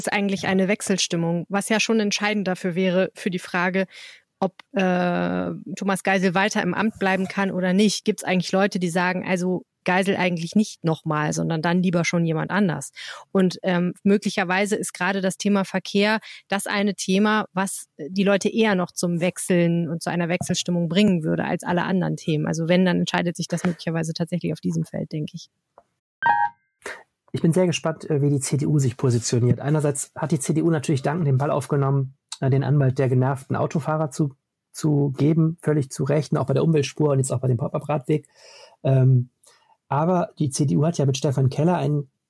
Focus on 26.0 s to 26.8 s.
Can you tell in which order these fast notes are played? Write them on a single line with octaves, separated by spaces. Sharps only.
G6 A#5 G#5